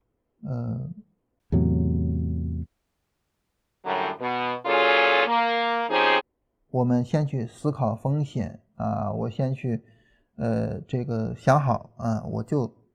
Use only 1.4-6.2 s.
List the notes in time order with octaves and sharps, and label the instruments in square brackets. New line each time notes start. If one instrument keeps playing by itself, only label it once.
[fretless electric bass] E2 A2 C3 F#3
[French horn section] F#2 A2 D3 F#3 G3
B2
A#2 F#3 C#4 F4 G#4 A4
A#3
F3 C4 C#4 D#4 G4 G#4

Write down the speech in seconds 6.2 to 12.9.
我们先去思考风险啊，我先去，呃，这个想好啊，我就